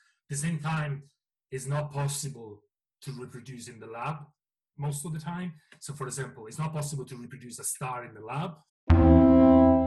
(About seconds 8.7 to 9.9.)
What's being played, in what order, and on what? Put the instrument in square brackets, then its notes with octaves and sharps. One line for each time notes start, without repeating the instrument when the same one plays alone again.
[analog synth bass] E2 [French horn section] C4 E4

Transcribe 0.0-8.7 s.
At the same time, it's not possible to reproduce in the lab most of the time. So, for example, it's not possible to reproduce a star in the lab.